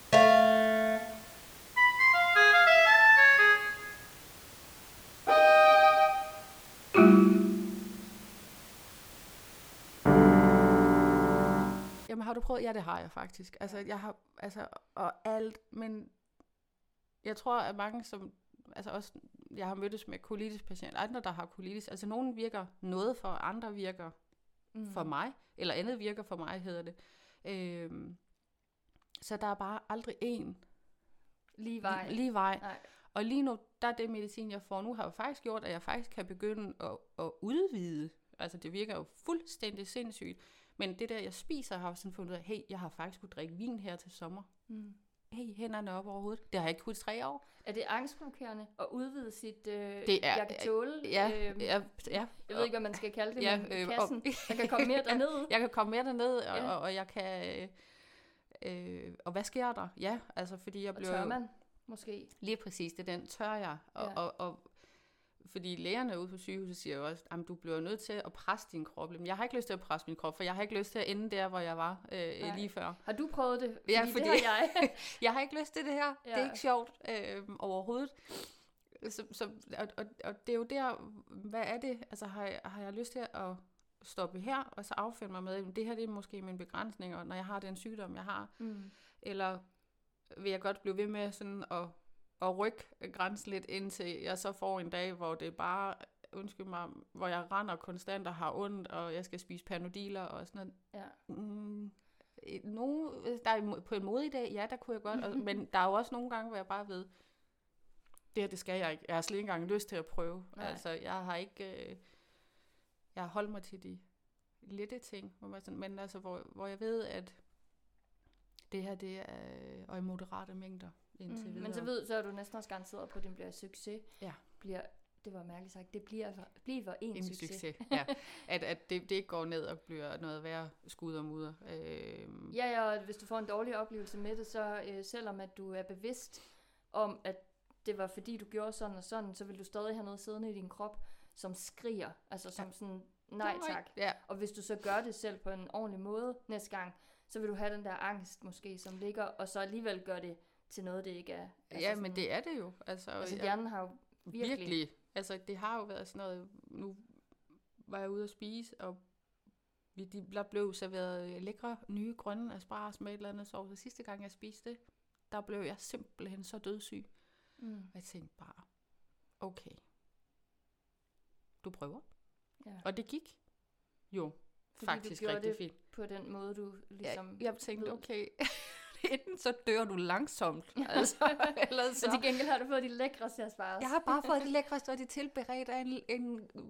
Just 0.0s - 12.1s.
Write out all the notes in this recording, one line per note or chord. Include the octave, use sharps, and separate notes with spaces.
A3 F5
B5
C6
F5
G#4
F5
E5
A5
C#5
G#4
D#5 G5
G3 A3 E4 F4 G4
B1 D3 G3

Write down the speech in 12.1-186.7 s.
Jamen har du prøvet? Ja, det har jeg faktisk. Altså, jeg har, altså, og alt, men jeg tror, at mange, som, altså også, jeg har mødtes med colitis-patienter, andre, der har colitis, altså nogen virker noget for, andre virker mm. for mig, eller andet virker for mig, hedder det. Øhm, så der er bare aldrig én Lige vej. lige, lige vej. Nej. Og lige nu, der er det medicin, jeg får nu, har jo faktisk gjort, at jeg faktisk kan begynde at, at udvide. Altså, det virker jo fuldstændig sindssygt. Men det der, jeg spiser, har jeg sådan fundet ud af, hey, jeg har faktisk kunne drikke vin her til sommer. Mm. Hey, hænderne op over hovedet. Det har jeg ikke kunnet i tre år. Er det angstprovokerende at udvide sit, øh, Det er- jeg kan tåle? Ja, øhm, ja, ja. Jeg ved ikke, hvad man skal kalde det, Ja, men øh, kassen, og- der kan komme mere derned. Jeg kan komme mere derned, og, Ja. og, og jeg kan... Øh, øh, og hvad sker der? Ja, altså, fordi jeg Og bliver... tør man, måske. Lige præcis, det er den tør jeg. Og, Ja. og, og fordi lægerne ude på sygehuset siger jo også, at du bliver nødt til at presse din krop. Men jeg har ikke lyst til at presse min krop, for jeg har ikke lyst til at ende der, hvor jeg var øh, Nej. lige før. Har du prøvet det? Fordi Ja, det fordi- har jeg. Jeg har ikke lyst til det her. Ja. Det er ikke sjovt øh, overhovedet. Så, så, og, og, og det er jo der, hvad er det? Altså har jeg, har jeg lyst til at stoppe her, og så affinde mig med, at det her det er måske min begrænsning, og når jeg har den sygdom, jeg har. Mm. Eller vil jeg godt blive ved med sådan at, at rykke grænsen lidt, indtil jeg så får en dag, hvor det bare, undskyld mig, hvor jeg render konstant og har ondt, og jeg skal spise panodiler og sådan noget. Ja. Mm, nogle, der er på en modig dag, ja, der kunne jeg godt, og, men der er jo også nogle gange, hvor jeg bare ved, det her, det skal jeg ikke. Jeg har slet ikke engang lyst til at prøve. Nej. Altså, jeg har ikke, øh, jeg har holdt mig til de lette ting, hvor man sådan, men altså, hvor, hvor jeg ved, at det her, det er og i moderate mængder indtil Mm. videre. Men så ved så er du næsten også garanteret på, at den bliver succes. Ja. Bliver, det var mærkeligt sagt, det bliver, bliver en, en succes. succes. ja. At, at det, det ikke går ned og bliver noget værre skud og mudder. Øhm, Ja, ja, og hvis du får en dårlig oplevelse med det, så øh, selvom at du er bevidst om, at det var fordi, du gjorde sådan og sådan, så vil du stadig have noget siddende i din krop, som skriger. Altså som sådan, nej tak. Ja, Og hvis du så gør det selv på en ordentlig måde næste gang, så vil du have den der angst måske, som ligger, og så alligevel gør det til noget, det ikke er. Altså ja sådan, men det er det jo. Altså, Altså hjernen har jo virkelig... Virkelig. virkelig. Altså, det har jo været sådan noget, nu var jeg ude at spise, og vi, de, der blev serveret lækre, nye, grønne asparges med et eller andet sovs. Og sidste gang, jeg spiste det, der blev jeg simpelthen så dødssyg. Mm, Og jeg tænkte bare, okay, du prøver. ja. Og det gik jo Fordi faktisk du rigtig det fint. på den måde, du ligesom... Ja, jeg tænkte, okay, enten så dør du langsomt, altså, eller Så så... til gengæld har du fået de lækreste asparges. Jeg har bare fået det lækreste, og er tilberedt af en, en